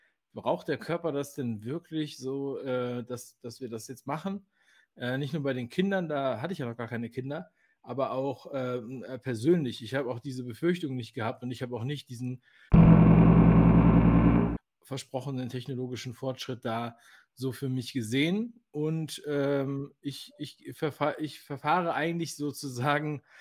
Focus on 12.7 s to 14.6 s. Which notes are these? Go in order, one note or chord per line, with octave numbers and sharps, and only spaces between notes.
A#1 E3 G#3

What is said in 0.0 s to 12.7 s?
braucht der Körper das denn wirklich so, äh, dass, dass wir das jetzt machen? Äh, nicht nur bei den Kindern, da hatte ich ja noch gar keine Kinder, aber auch ähm, äh, persönlich. Ich habe auch diese Befürchtung nicht gehabt und ich habe auch nicht diesen